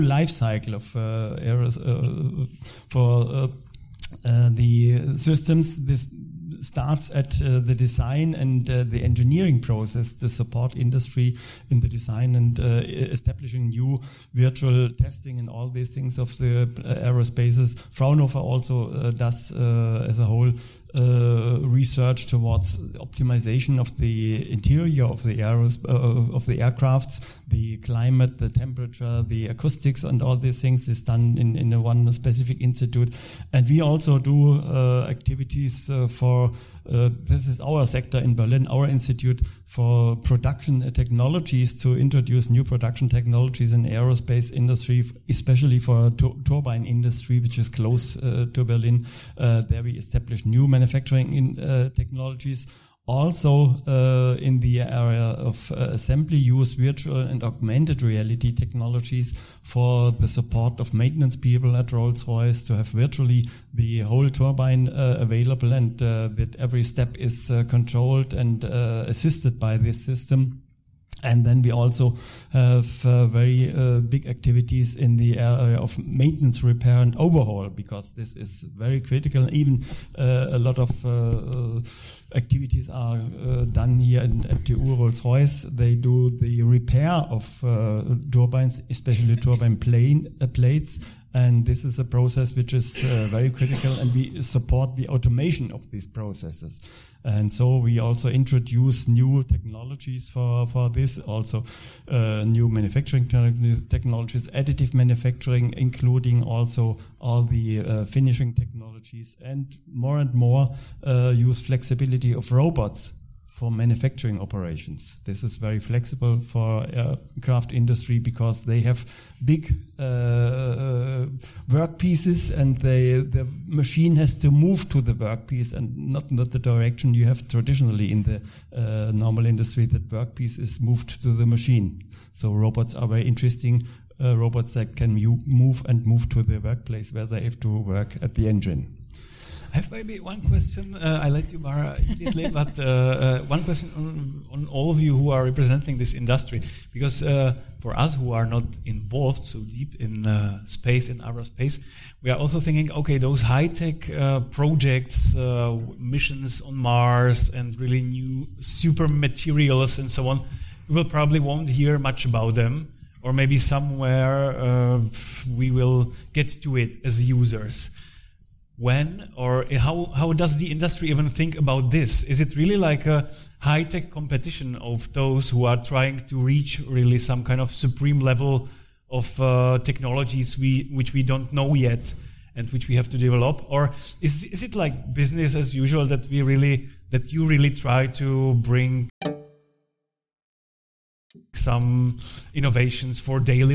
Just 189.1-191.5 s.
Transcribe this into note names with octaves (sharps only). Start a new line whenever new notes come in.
D3 G5